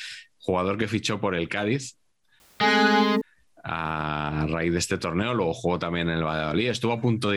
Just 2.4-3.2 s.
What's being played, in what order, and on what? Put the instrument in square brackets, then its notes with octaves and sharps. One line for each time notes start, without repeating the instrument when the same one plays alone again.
[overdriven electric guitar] G#3 [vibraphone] A3 C4 A4 [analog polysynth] G#5 F#6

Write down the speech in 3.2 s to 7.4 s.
a raíz de este torneo, luego jugó también en el Valladolid, estuvo a punto de